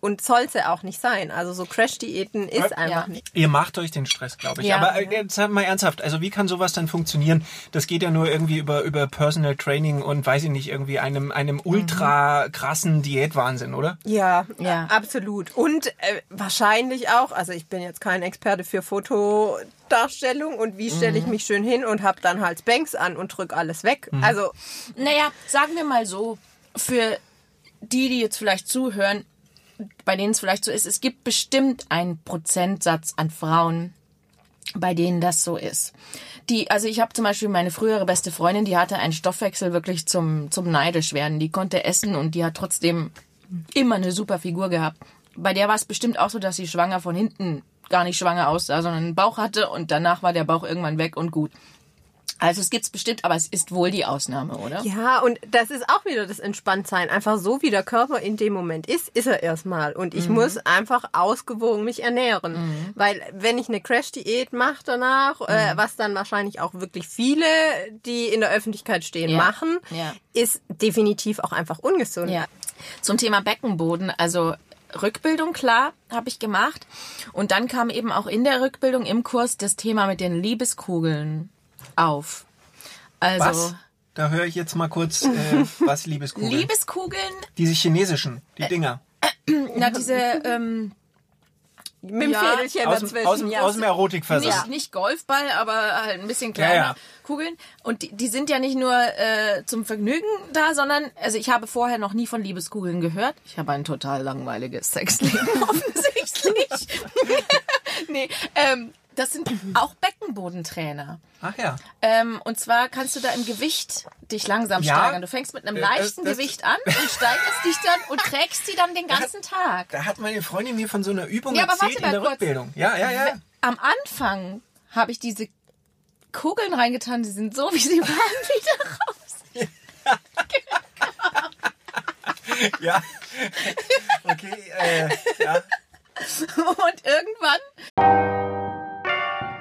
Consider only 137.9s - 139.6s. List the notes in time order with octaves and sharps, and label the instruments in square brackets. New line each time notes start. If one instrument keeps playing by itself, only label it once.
[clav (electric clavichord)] G2 D#4 [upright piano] G5 A#5
[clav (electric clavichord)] F#4 D5 F5